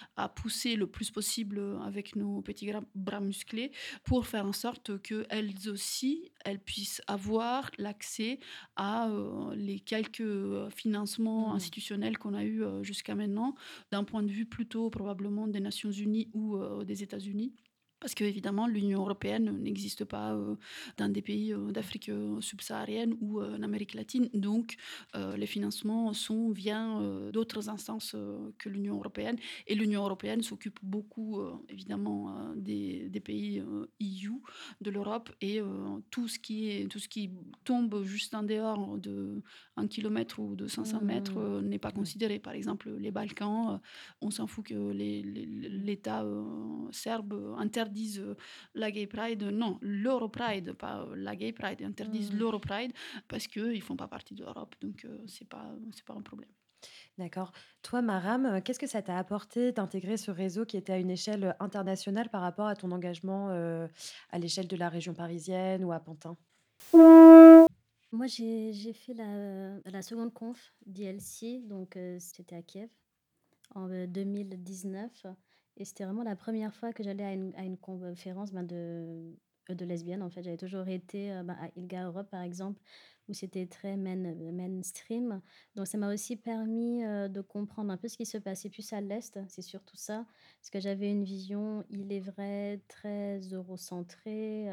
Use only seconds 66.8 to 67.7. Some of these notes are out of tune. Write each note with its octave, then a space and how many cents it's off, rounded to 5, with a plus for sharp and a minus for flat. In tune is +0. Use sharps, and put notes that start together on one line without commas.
E4 -20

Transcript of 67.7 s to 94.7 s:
Moi, j'ai fait la, la, seconde conf d'ILC, donc c'était à Kiev en 2019. Et c'était vraiment la première fois que j'allais à une, à une conférence ben, de, de lesbiennes. En fait, j'avais toujours été euh, ben, à ILGA Europe, par exemple, où c'était très mainstream. Donc, ça m'a aussi permis euh, de comprendre un peu ce qui se passait plus à l'Est. C'est surtout ça. Parce que j'avais une vision, il est vrai, très eurocentrée.